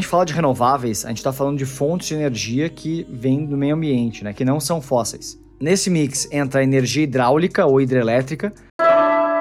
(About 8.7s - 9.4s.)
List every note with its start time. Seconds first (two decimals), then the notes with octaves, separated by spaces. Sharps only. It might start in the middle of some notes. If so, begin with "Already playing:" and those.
8.79 E4
8.84 E5
8.89 D4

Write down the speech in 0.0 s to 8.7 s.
gente fala de renováveis, a gente está falando de fontes de energia que vêm do meio ambiente, né, que não são fósseis. Nesse mix entra a energia hidráulica ou hidrelétrica,